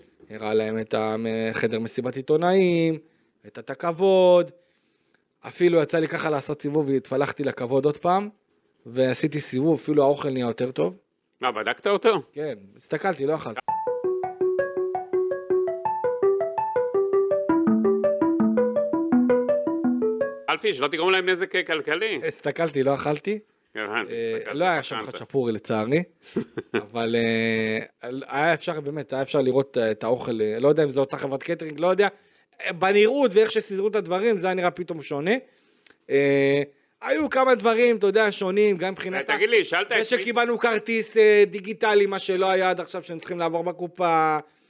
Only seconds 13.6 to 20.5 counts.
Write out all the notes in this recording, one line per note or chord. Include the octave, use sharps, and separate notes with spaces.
A5
B4
F#4
F#5
F#4
C#5
F#4
F#5
F#4
C#5
F#4
E5
A5
B4
G4
E5
A5
B4
G4
G4
D5
E4
A3
G4
D5
E4
A3
B4
D5
E4
B3
B4
D5
E4
B3
A4
C#5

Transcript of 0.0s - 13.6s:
הראה להם את החדר מסיבת עיתונאים, את הכבוד. אפילו יצא לי ככה לעשות סיבוב והתפלחתי לכבוד עוד פעם, ועשיתי סיבוב, אפילו האוכל נהיה יותר טוב. מה, בדקת אותו? כן, הסתכלתי, לא אכלתי.